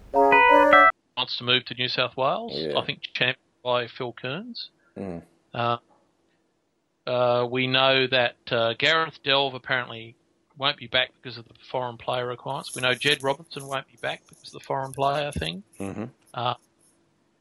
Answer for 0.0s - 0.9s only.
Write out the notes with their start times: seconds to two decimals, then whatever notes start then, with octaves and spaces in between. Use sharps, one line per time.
0.14 C#4 G#4 C#5 F5 A#5
0.32 B4 A#5
0.49 D4 C#5 D5 A#5
0.73 E5 F#5 D6 G6